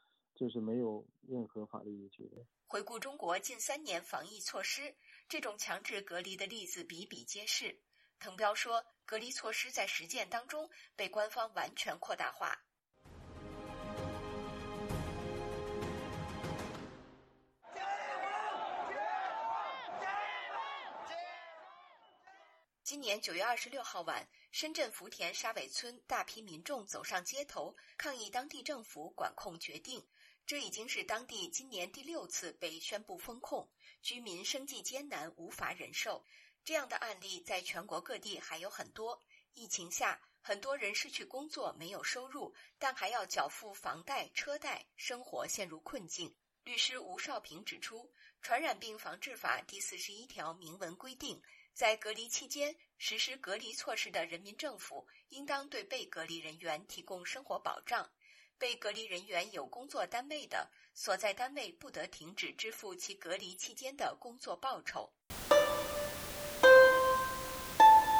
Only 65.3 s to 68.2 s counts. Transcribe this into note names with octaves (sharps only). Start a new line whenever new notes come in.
D5
C5
A5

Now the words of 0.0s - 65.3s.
这是没有任何法律依据的。回顾中国近三年防疫措施，这种强制隔离的例子比比皆是。滕彪说，隔离措施在实践当中被官方完全扩大化。今年九月二十六号晚，深圳福田沙尾村大批民众走上街头抗议当地政府管控决定。这已经是当地今年第六次被宣布封控，居民生计艰难，无法忍受。这样的案例在全国各地还有很多。疫情下，很多人失去工作，没有收入，但还要缴付房贷、车贷，生活陷入困境。律师吴少平指出，《传染病防治法》第四十一条明文规定，在隔离期间实施隔离措施的人民政府，应当对被隔离人员提供生活保障。被隔离人员有工作单位的，所在单位不得停止支付其隔离期间的工作报酬。